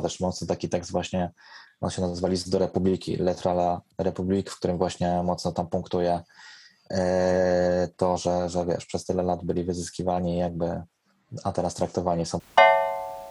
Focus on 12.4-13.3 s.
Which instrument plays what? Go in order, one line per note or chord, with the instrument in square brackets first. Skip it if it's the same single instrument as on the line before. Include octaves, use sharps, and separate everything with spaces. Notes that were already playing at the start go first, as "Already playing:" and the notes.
[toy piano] C#5 E5 F#5 A5 C6 D6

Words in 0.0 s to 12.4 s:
też mocno taki tekst właśnie, on się nazywa List do Republiki, Letra la Republik, w którym właśnie mocno tam punktuje e, to, że, że wiesz, przez tyle lat byli wyzyskiwani jakby, a teraz traktowani są